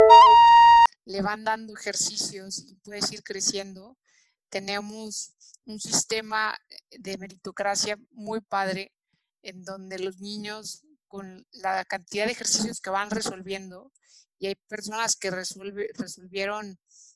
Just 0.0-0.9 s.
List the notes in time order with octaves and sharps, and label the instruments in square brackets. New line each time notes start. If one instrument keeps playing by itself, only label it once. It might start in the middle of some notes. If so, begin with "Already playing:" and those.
Already playing: [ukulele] A4 E5
[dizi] A#5
C6
A#5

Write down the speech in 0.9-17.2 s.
le van dando ejercicios y puedes ir creciendo. Tenemos un sistema de meritocracia muy padre en donde los niños con la cantidad de ejercicios que van resolviendo, y hay personas que resuelve, resolvieron